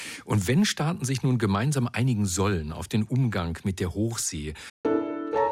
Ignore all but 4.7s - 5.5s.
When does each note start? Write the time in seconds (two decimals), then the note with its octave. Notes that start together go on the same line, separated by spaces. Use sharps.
4.85 D4 E4 A4
5.33 A4 C#5 A5 A#5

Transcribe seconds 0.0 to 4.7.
Und wenn Staaten sich nun gemeinsam einigen sollen auf den Umgang mit der Hochsee,